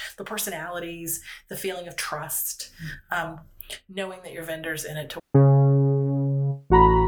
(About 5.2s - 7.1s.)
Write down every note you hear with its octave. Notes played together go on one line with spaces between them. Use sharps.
C#3
A1 F#4 A#5 B5